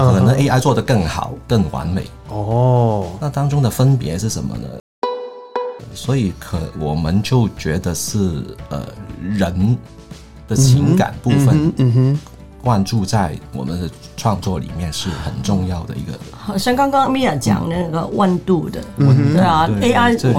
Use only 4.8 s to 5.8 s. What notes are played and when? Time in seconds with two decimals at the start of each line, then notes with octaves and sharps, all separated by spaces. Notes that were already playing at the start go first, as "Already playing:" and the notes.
5.03 B4
5.56 B4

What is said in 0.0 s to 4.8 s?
可能 AI 做得更好、更完美。哦，那当中的分别是什么呢？